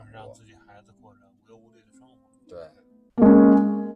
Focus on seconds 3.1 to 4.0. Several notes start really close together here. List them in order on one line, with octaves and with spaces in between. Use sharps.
A#3 G#3 C#4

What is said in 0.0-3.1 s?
就是让自己孩子过着无忧无虑的生活。对，